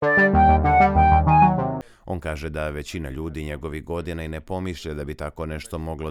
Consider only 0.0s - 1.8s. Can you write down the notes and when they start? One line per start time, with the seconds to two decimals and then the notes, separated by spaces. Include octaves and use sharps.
0.02 D3 D5
0.17 G3
0.34 D#2 G5
0.49 D#2
0.64 D3 F#5
0.80 G3
0.95 D#2 G5
1.12 D#2
1.27 D#3 G#5
1.42 F#3
1.58 C3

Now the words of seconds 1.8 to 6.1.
On kaže da većina ljudi njegovih godina i ne pomišlja da bi tako nešto moglo